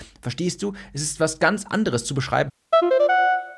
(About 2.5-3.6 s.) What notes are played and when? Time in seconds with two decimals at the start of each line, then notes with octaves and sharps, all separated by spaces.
2.73 E5
2.82 F4
2.91 C5
3.00 D5
3.09 F#5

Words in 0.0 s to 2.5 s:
Verstehst du? Es ist was ganz anderes zu beschreiben.